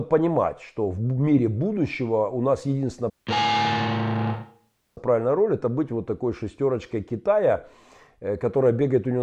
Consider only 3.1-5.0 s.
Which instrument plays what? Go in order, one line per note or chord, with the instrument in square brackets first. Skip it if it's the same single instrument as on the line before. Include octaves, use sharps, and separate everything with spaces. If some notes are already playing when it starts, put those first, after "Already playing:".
[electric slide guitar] A2 A#4 G#5